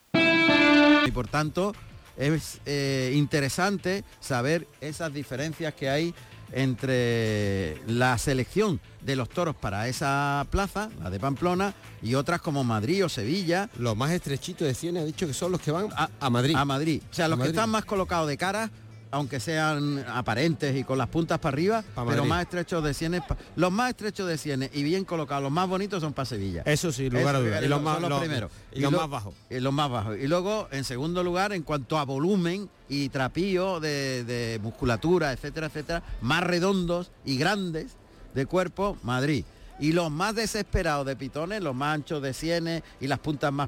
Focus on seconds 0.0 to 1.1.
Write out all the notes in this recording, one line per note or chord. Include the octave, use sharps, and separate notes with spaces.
E4
D4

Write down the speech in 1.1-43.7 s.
y por tanto es eh, interesante saber esas diferencias que hay entre la selección de los toros para esa plaza, la de Pamplona, y otras como Madrid o Sevilla. Los más estrechitos de Cienes ha dicho que son los que van a, a Madrid. A Madrid. O sea, A los que están más colocados de cara, aunque sean aparentes y con las puntas para arriba, Pa' pero más estrechos de sienes, los más estrechos de sienes y bien colocados, los más bonitos son para Sevilla. Eso sí, lugar a Eso, duda. eh, Y los más- los los- primeros. y los lo- más bajos. y los más bajos. Y luego, en segundo lugar, en cuanto a volumen y trapío de, de musculatura, etcétera, etcétera, más redondos y grandes de cuerpo, Madrid. Y los más desesperados de pitones, los más anchos de sienes y las puntas más